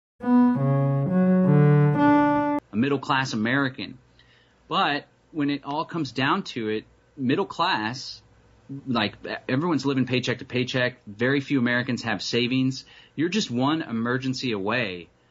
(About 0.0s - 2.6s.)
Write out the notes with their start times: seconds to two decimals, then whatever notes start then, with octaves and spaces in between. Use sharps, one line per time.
0.22 B3
0.60 C#3
1.10 F#3
1.45 D3
1.98 D4